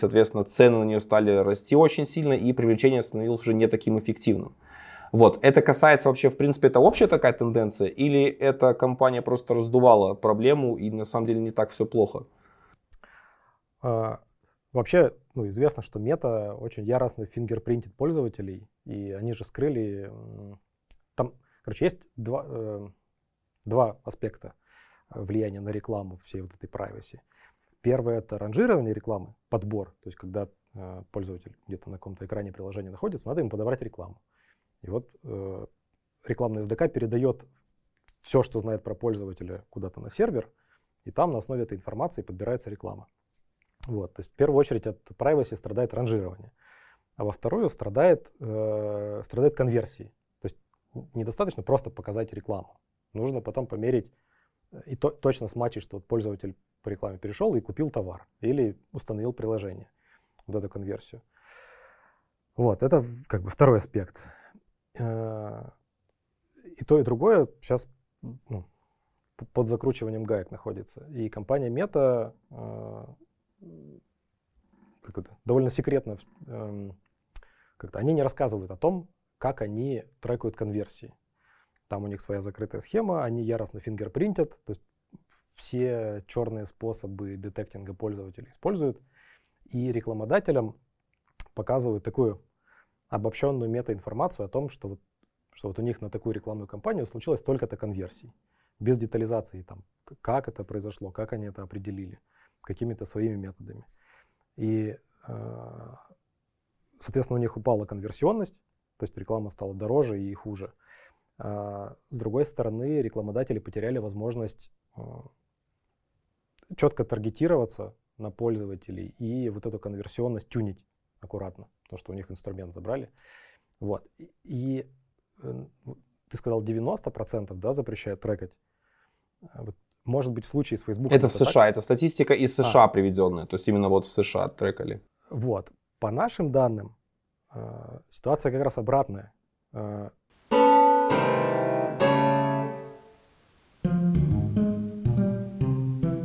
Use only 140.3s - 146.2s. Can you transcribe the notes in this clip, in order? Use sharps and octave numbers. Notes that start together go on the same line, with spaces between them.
B3 C#4 A4 B4
C3 D#3 E3 G3 A3 C4
C#3 G3 A3 C#5
F3
D2
G#2
G#3
A#2
G3
C3
E3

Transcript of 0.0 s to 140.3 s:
соответственно, цены на нее стали расти очень сильно, и привлечение становилось уже не таким эффективным. Вот, это касается вообще, в принципе, это общая такая тенденция, или эта компания просто раздувала проблему, и на самом деле не так все плохо? Вообще, ну, известно, что мета очень яростно фингерпринтит пользователей, и они же скрыли... Там, короче, есть два, э, два аспекта влияния на рекламу всей вот этой privacy. Первое— это ранжирование рекламы, подбор, то есть когда э, пользователь где-то на каком-то экране приложения находится, надо ему подобрать рекламу. И вот э, рекламный SDK передает все, что знает про пользователя, куда-то на сервер, и там на основе этой информации подбирается реклама. Вот, то есть в первую очередь от privacy страдает ранжирование, а во вторую страдает, э, страдает конверсии. То есть недостаточно просто показать рекламу. Нужно потом померить э, и то, точно смачить, что вот пользователь по рекламе перешел и купил товар или установил приложение, вот эту конверсию. Вот, это как бы второй аспект. Э, и то, и другое сейчас ну, под закручиванием гаек находится. И компания Meta э, как это, довольно секретно, эм, как-то они не рассказывают о том, как они трекают конверсии. Там у них своя закрытая схема, они яростно фингерпринтят, то есть все черные способы детектинга пользователей используют, и рекламодателям показывают такую обобщенную метаинформацию о том, что вот, что вот у них на такую рекламную кампанию случилось столько-то конверсий, без детализации, там, как это произошло, как они это определили, какими-то своими методами. И, э, соответственно, у них упала конверсионность, то есть реклама стала дороже и хуже. А, с другой стороны, рекламодатели потеряли возможность э, четко таргетироваться на пользователей и вот эту конверсионность тюнить аккуратно потому что у них инструмент забрали. Вот. И, э, ты сказал 90% да, запрещают трекать. Вот, может быть, в случае с Facebook. Это в США, так? это статистика из США а. приведенная, то есть именно вот в США трекали. Вот. По нашим данным, э, ситуация как раз обратная. Э,